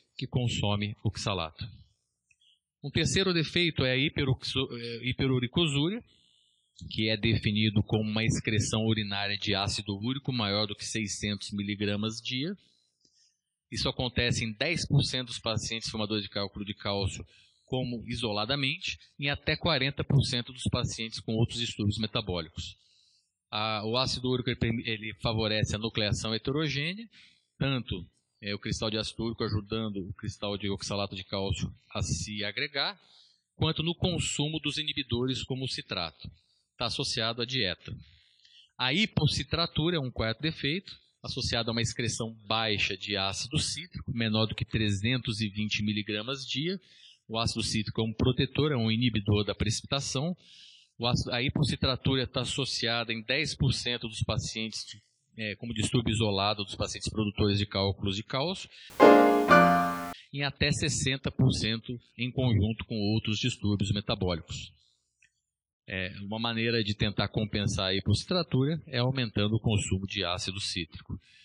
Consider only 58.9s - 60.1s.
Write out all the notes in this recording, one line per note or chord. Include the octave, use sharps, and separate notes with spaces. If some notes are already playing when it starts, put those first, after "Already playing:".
G#3 A#3 D4 F4 G#4 C5
F2 F4 D5 F#6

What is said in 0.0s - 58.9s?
que consome oxalato. Um terceiro defeito é a é, hiperuricosúria, que é definido como uma excreção urinária de ácido úrico maior do que 600 miligramas dia. Isso acontece em 10% dos pacientes fumadores de cálculo de cálcio como isoladamente, em até 40% dos pacientes com outros distúrbios metabólicos. A, o ácido úrico ele, ele, favorece a nucleação heterogênea, tanto é, o cristal de ácido úrico ajudando o cristal de oxalato de cálcio a se agregar, quanto no consumo dos inibidores como o citrato. Está associado à dieta. A hipocitratura é um quarto defeito, associado a uma excreção baixa de ácido cítrico, menor do que 320 miligramas dia, o ácido cítrico é um protetor, é um inibidor da precipitação. A hipocitratura está associada em 10% dos pacientes é, como distúrbio isolado dos pacientes produtores de cálculos de cálcio,